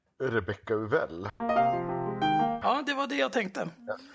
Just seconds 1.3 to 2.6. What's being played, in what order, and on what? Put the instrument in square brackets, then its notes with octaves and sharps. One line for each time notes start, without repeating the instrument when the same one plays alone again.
[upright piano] A#3
D#5
C3 F5
F3
C3
G#3
D#3 G5
A#3